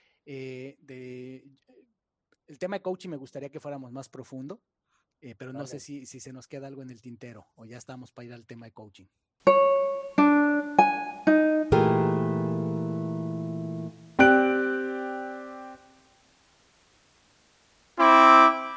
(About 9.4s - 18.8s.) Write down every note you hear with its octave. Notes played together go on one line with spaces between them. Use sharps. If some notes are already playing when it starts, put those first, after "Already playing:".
C#5
D4
G#5
D#4
A#2 E3 A3 G4 G#4 A#4
C4 G4 D5 F#6 D7
C4 E4 D6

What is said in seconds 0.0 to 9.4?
Eh, de, el tema de coaching me gustaría que fuéramos más profundo. Eh, pero no sé si, si, se nos queda algo en el tintero o ya estamos para ir al tema de coaching.